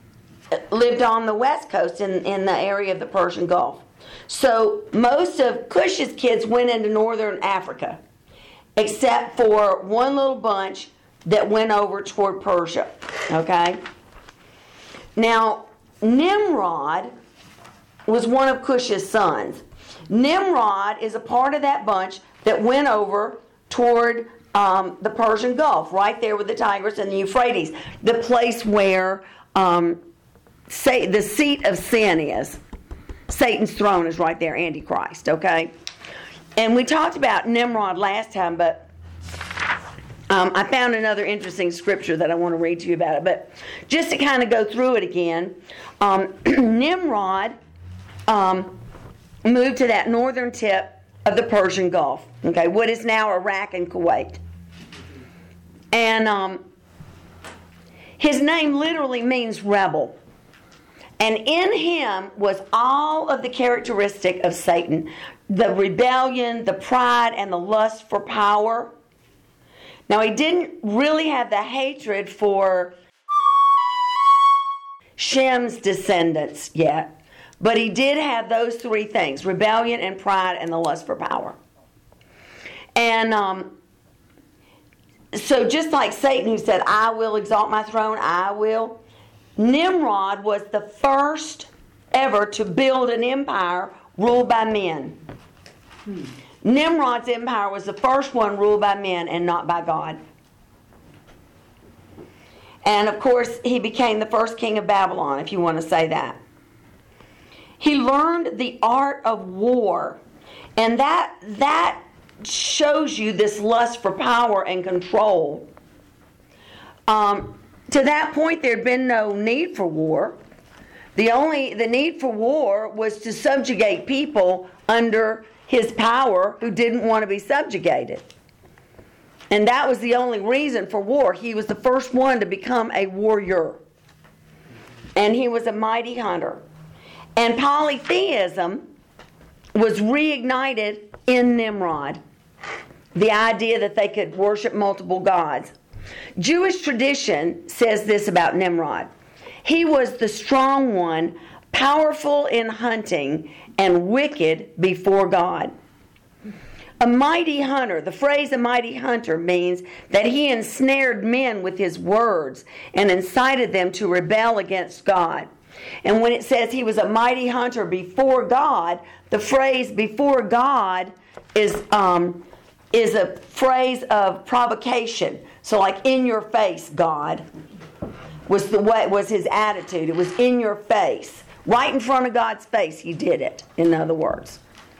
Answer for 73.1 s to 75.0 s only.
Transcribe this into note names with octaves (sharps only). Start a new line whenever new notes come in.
D6
C#6
B5
C#6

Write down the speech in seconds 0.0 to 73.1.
lived on the west coast in, in the area of the Persian Gulf. So most of Cush's kids went into northern Africa, except for one little bunch that went over toward Persia. Okay? Now, Nimrod was one of Cush's sons. Nimrod is a part of that bunch that went over toward um, the Persian Gulf, right there with the Tigris and the Euphrates, the place where um, say, the seat of sin is. Satan's throne is right there, Antichrist, okay? And we talked about Nimrod last time, but um, I found another interesting scripture that I want to read to you about it. But just to kind of go through it again, um, Nimrod um, moved to that northern tip of the Persian Gulf, okay, what is now Iraq and Kuwait. And um, his name literally means rebel. And in him was all of the characteristic of Satan the rebellion, the pride, and the lust for power. Now, he didn't really have the hatred for